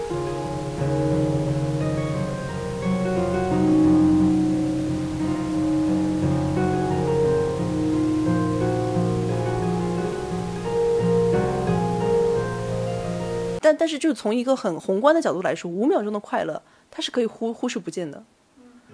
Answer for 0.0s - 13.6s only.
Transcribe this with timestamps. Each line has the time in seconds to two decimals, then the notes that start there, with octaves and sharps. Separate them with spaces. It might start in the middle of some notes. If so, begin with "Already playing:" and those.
Already playing: G#4 A#4
0.09 D#2 C#3 F4
0.27 G#4
0.44 F1
0.77 D#2 C#3
1.11 F1
1.46 D#2 C#3
1.80 F2 D#5
1.97 C#5
2.13 C3 F#3 C5
2.30 C5
2.48 F2 A#4
2.82 C3 F#3 C#5
3.05 F#4
3.16 F2 F4
3.33 F#4
3.50 C3 F#3 D#4
3.67 C#4
3.83 F2
4.17 C3 F#3
4.52 F#1
4.87 F2 C#3
5.20 F#1 D#4
5.27 F4
5.35 D#4
5.54 F2 C#3
5.88 F#1
6.22 F2 C#3
6.56 F#1 F#4
6.73 G#4
6.90 F2 C#3 A#4
7.07 A#4
7.24 A#1 C4
7.58 A#2 F3 D#4
7.92 A#1 F4
8.26 A#2 F3 C5
8.60 A#1 F#4
8.94 A#2 F3
9.29 A#1 G#4
9.45 F#4
9.62 A#2 F3 G#4
9.79 F4
9.97 C2 F#4
10.04 G#4
10.12 F#4
10.30 A#2 F3 G#4
10.56 G#4
10.64 C2 A#4
10.98 A#2 F3 A#4
11.33 C2 F#4
11.66 A#2 F3 G#4
12.00 C2 A#4
12.35 A#2 F3 C5
12.68 A#1 D#5
12.86 F5
13.02 A#2 F3 D#5
13.20 A#4